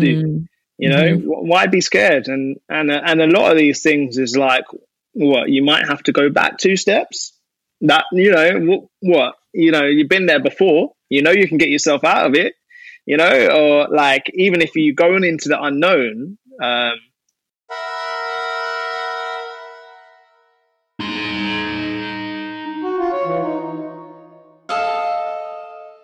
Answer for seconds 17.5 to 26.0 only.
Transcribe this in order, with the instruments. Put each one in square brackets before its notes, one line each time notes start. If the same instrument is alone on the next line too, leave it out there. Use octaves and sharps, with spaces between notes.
[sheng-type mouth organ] A#4 E5 F#5 B5
[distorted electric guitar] D#4 C6
[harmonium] F#4
F4
C#5
E3
D#4
[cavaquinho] A4 D#5 F5